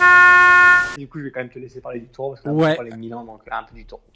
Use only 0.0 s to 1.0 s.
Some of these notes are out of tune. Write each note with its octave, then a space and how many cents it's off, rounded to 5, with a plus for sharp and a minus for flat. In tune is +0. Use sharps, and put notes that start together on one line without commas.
F4 +45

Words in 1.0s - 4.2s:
Du coup, je vais quand même te laisser parler du tour parce qu'on Ouais. a parlé de Milan, donc un peu du tour.